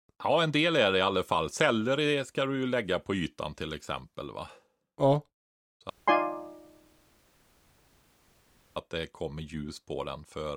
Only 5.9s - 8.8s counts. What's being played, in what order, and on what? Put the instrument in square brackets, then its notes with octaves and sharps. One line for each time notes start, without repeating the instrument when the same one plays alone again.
[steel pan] D#4 F4 D5 G#5 C6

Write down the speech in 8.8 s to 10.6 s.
att det kommer ljus på den för